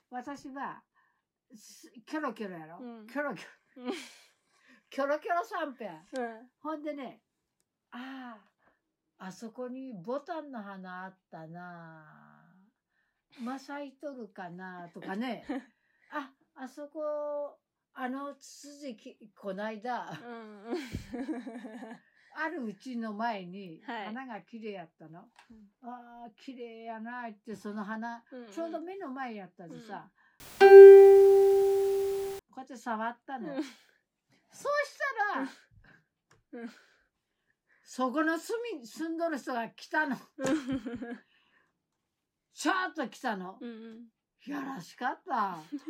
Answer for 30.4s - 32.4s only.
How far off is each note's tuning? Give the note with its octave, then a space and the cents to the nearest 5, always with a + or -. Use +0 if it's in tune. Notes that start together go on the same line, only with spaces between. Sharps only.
G4 +5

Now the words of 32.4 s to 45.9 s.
うやって触ったの。うんそうしたら、うんそこの住み、住んどる人が来たの。ちょっと来たの。うん。やらしかった。